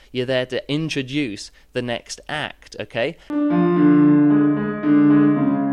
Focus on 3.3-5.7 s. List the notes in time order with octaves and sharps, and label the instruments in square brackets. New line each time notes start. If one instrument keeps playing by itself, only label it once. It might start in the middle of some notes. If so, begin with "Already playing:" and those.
Already playing: [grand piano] D4
F3
D3
D3
G#3
G#3
D3
G#3
C#3